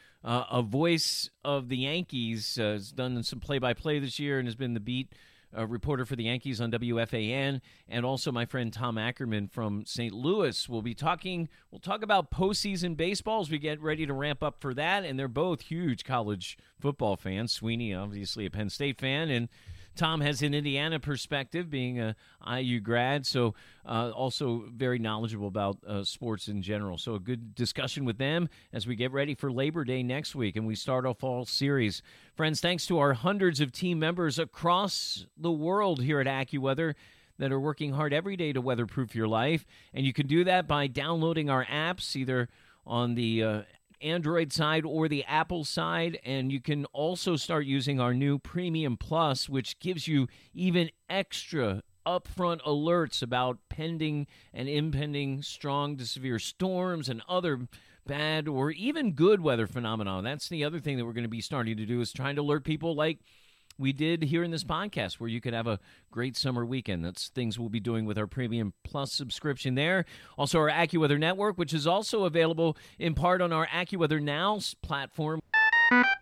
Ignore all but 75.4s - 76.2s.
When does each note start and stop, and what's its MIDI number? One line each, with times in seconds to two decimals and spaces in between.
75.54 75.69 81
75.72 75.89 82
75.91 76.02 59
76.03 76.13 79